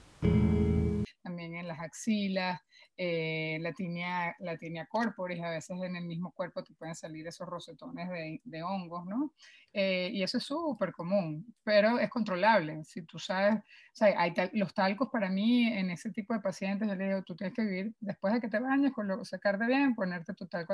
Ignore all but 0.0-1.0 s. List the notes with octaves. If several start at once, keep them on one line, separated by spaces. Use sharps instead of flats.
E1 A1 A2 G#3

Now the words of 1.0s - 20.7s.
también en las axilas, eh, la, tinea, la tinea corporis, a veces en el mismo cuerpo pueden salir esos rosetones de, hongos, ¿no? Eh, y eso es súper común, pero es controlable. Si tú sabes, o sea, hay los talcos para mí en ese tipo de pacientes, yo le digo, tú tienes que vivir después de que te bañes, con lo, sacarte bien, ponerte tu talco